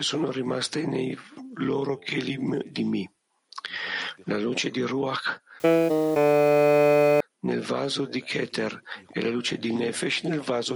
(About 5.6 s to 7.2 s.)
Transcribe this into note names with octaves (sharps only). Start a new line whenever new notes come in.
E3
D#3
D3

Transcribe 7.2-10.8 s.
nel vaso di Keter e la luce di Nefesh nel vaso